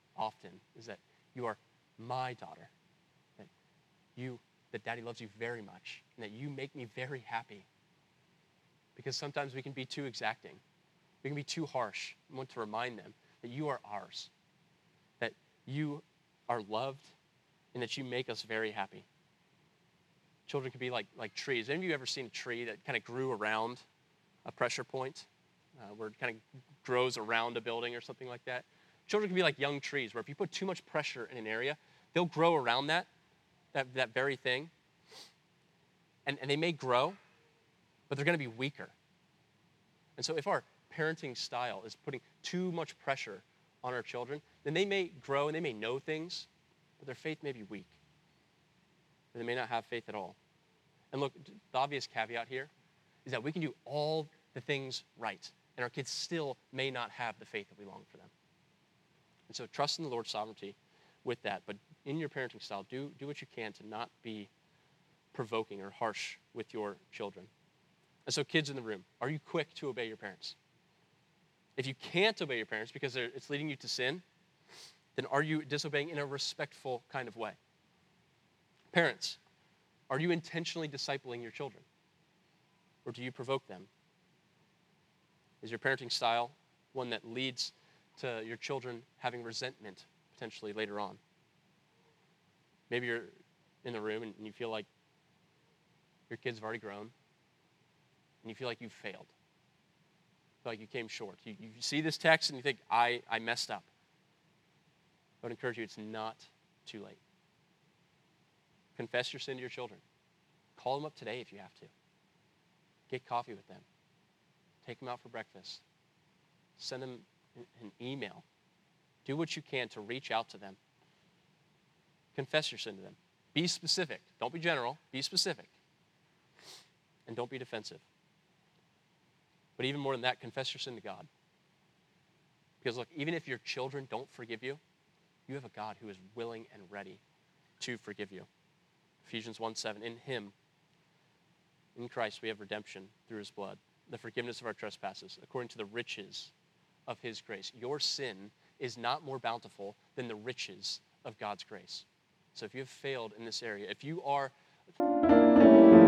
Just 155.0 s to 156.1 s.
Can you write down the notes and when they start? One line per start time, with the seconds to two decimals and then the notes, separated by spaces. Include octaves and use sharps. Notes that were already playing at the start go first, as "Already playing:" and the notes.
Already playing: C#4 D4 F4
155.23 E4
155.29 A#3 D4
155.56 D4
155.60 A2 G3 A3 A#3 C#4 E4
155.91 F3 A3